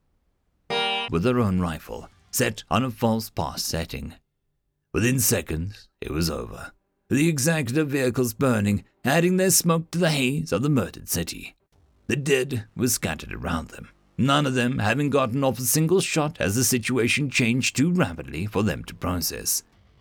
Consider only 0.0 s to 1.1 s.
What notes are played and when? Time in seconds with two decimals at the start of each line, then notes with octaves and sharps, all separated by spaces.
0.70 G3 A#3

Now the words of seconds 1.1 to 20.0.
with her own rifle, set on a false pass setting. Within seconds, it was over. The executor vehicles burning, adding their smoke to the haze of the murdered city. The dead were scattered around them, none of them having gotten off a single shot as the situation changed too rapidly for them to process.